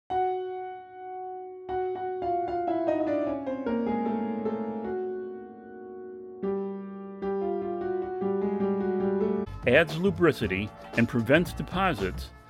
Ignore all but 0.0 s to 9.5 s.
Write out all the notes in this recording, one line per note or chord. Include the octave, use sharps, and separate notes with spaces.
F#4 F#5
F#4 F#5
F#4 F#5
F4 F5
F4 F5
E4 E5
D#4 D#5
D#5
D4 D5
C#4 C#5
C4 C5
A#3 A#4
G#3 G#4
A3 A4
A3 A4
F#4
G3 G4
G3 G4
F4
F4
F#4
F#4
G3 G4
G#3 G#4
G3 G4
F#4
G3 G4
A3 A4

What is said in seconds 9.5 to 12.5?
adds lubricity, and prevents deposits,